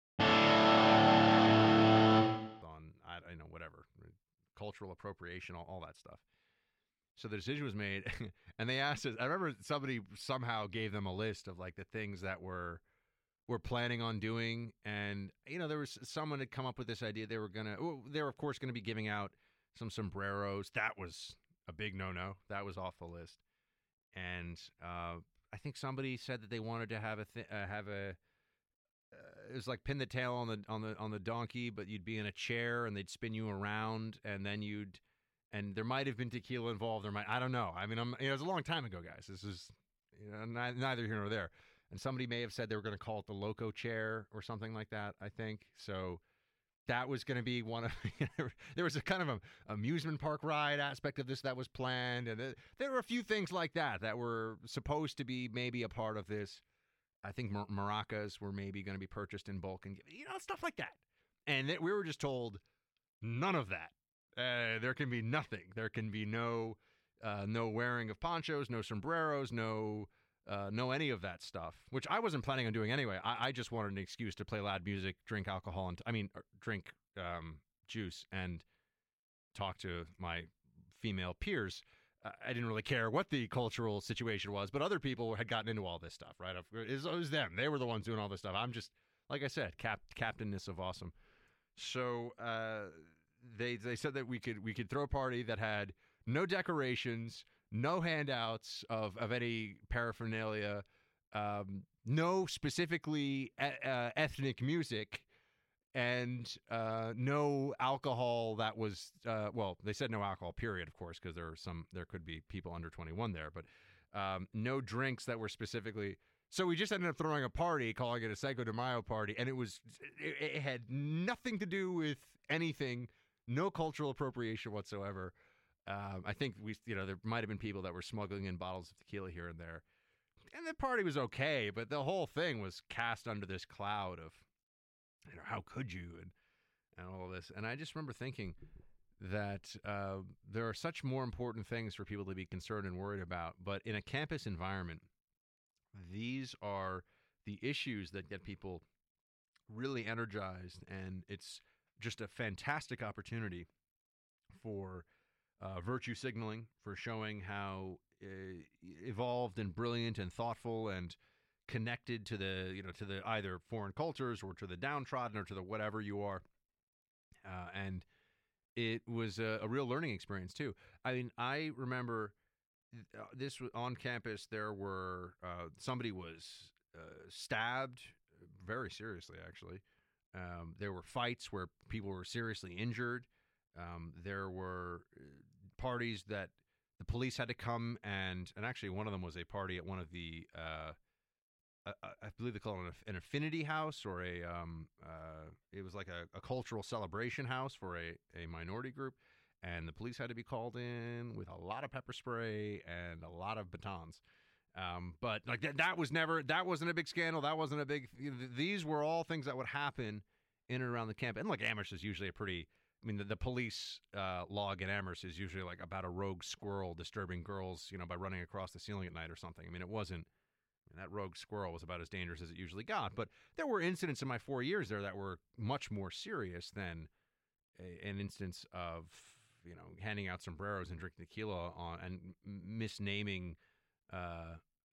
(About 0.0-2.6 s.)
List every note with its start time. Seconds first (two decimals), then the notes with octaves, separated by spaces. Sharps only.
0.20 A2 D4